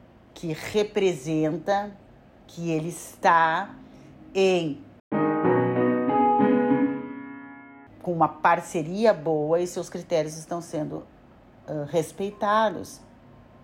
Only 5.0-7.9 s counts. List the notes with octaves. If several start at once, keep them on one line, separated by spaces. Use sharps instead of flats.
D#3 G#3 D#4
B2 F#3 C#4 F#4 B4
B3 D#4 F#4
C#3 B3 G#4
C#3 G#3 B3
C#3